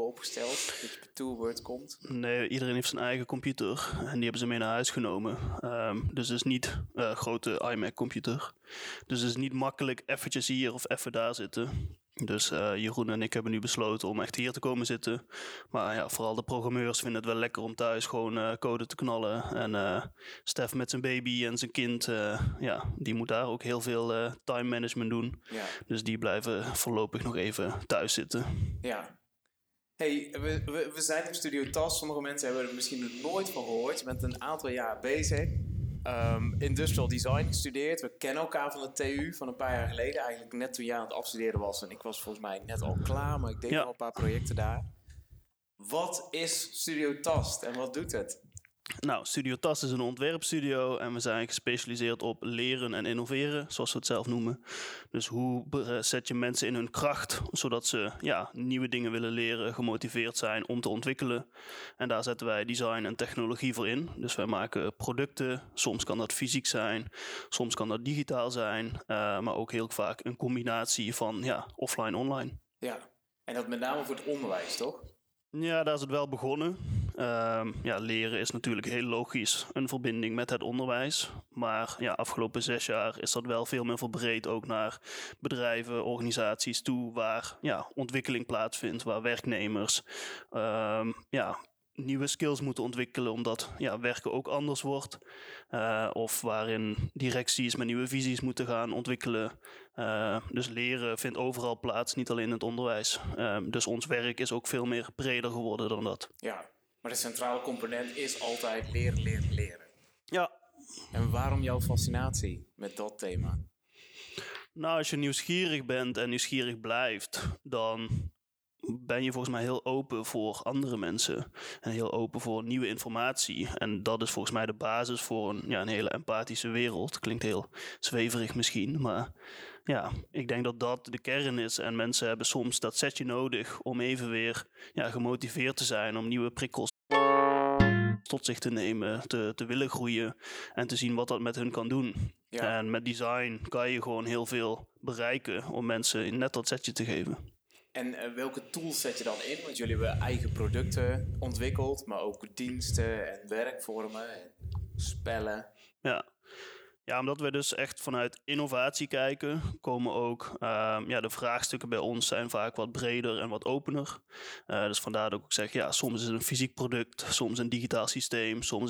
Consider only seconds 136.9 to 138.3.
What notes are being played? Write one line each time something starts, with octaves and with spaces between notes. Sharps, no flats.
C#3 A4 C#5
A2 G3 A3 F4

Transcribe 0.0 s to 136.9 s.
opgesteld? Dat je per tourbeurt komt? Nee, iedereen heeft zijn eigen computer en die hebben ze mee naar huis genomen. Ehm, dus het is niet een grote iMac-computer. Dus het is niet makkelijk eventjes hier of even daar zitten. Dus eh, Jeroen en ik hebben nu besloten om echt hier te komen zitten. Maar ja, vooral de programmeurs vinden het wel lekker om thuis gewoon eh, code te knallen. En eh Stef met zijn baby en zijn kind, ja, die moet daar ook heel veel time management doen. Ja. Dus die blijven voorlopig nog even thuis zitten. Ja. Hey, we, we, we zijn in Studio Tas. Sommige mensen hebben er misschien nog nooit van gehoord. Je bent een aantal jaar bezig. Ehm, industrial design gestudeerd. We kennen elkaar van de TU van een paar jaar geleden. Eigenlijk net toen jij aan het afstuderen was. En ik was volgens mij net al klaar, maar ik deed Ja. al een paar projecten daar. Wat is Studio Tast en wat doet het? Nou, Studio Tas is een ontwerpstudio en we zijn gespecialiseerd op leren en innoveren, zoals we het zelf noemen. Dus hoe eh, zet je mensen in hun kracht, zodat ze ja, nieuwe dingen willen leren, gemotiveerd zijn om te ontwikkelen. En daar zetten wij design en technologie voor in. Dus wij maken producten, soms kan dat fysiek zijn, soms kan dat digitaal zijn, eh, maar ook heel vaak een combinatie van ja, offline-online. Ja. En dat met name voor het onderwijs, toch? Ja, daar is het wel begonnen. Ehm, ja, leren is natuurlijk heel logisch een verbinding met het onderwijs. Maar ja, afgelopen zes jaar is dat wel veel meer verbreed ook naar bedrijven, organisaties toe, waar ja, ontwikkeling plaatsvindt, waar werknemers ehm, ja, nieuwe skills moeten ontwikkelen, omdat ja, werken ook anders wordt. Eh, of waarin directies met nieuwe visies moeten gaan ontwikkelen. Eh, dus leren vindt overal plaats, niet alleen in het onderwijs. Ehm, dus ons werk is ook veel meer breder geworden dan dat. Ja. Maar de centrale component is altijd leren, leren, leren. Ja, En waarom jouw fascinatie met dat thema? nou als je nieuwsgierig bent en nieuwsgierig blijft, dan ben je volgens mij heel open voor andere mensen. En heel open voor nieuwe informatie. En dat is volgens mij de basis voor een, ja, een hele empathische wereld. Klinkt heel zweverig misschien, maar ja, ik denk dat dat de kern is. En mensen hebben soms dat setje nodig om even weer ja, gemotiveerd te zijn. Om nieuwe prikkels